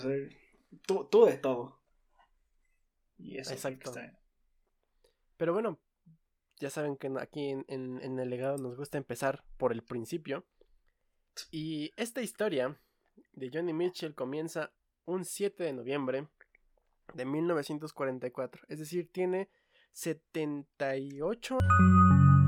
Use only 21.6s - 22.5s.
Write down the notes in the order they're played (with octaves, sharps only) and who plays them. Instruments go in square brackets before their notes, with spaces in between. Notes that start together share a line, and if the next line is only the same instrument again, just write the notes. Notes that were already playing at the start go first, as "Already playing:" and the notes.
Already playing: [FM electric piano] F#2 F#6
D#6
F#3
C#3